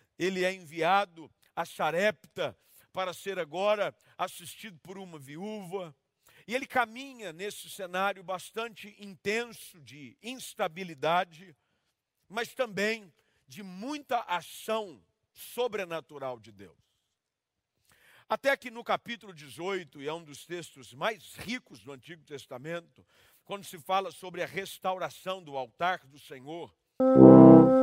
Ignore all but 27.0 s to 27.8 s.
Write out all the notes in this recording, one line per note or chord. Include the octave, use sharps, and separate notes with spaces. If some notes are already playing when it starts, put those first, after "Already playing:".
Already playing: C4
C2 C3 E3